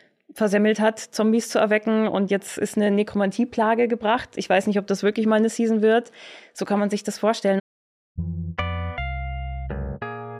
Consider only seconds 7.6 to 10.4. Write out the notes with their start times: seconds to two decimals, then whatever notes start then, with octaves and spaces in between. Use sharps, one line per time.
8.17 F2 E3 F3
8.59 F2 B3 D5
8.98 C2 F5
9.70 C#2 F#2
10.02 A#2 A#3 G#4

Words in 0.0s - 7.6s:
versemmelt hat, Zombies zu erwecken und jetzt ist eine Nekromantie-Plage gebracht. Ich weiß nicht, ob das wirklich mal eine Season wird. So kann man sich das vorstellen.